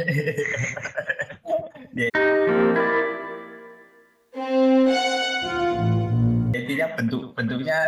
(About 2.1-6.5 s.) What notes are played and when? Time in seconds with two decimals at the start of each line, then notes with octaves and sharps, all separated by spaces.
2.15 D#4 G4
2.47 F3 A#3 C4
2.76 E4 A#4 D5
4.37 C4
4.90 F#5
5.44 F4
5.77 A1
6.09 A#1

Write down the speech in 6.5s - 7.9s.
intinya bentuk bentuknya